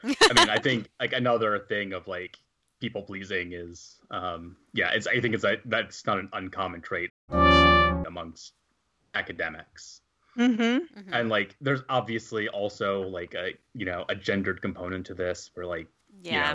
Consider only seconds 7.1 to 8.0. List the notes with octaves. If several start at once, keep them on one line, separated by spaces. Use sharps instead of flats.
D#2 F3 C#4 D5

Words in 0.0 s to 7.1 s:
i mean i think like another thing of like people pleasing is um yeah it's i think it's a, that's not an uncommon trait